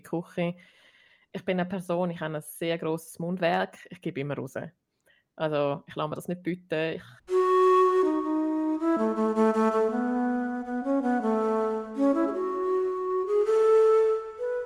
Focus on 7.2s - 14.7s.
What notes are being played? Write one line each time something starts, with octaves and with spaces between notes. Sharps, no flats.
F#4
D#4
D#4
E4
A3
A3
A3
A3
A3
B3
B3
C#4
B3
A3
C#4
E4
G#4
F#4
G#4
A4
B4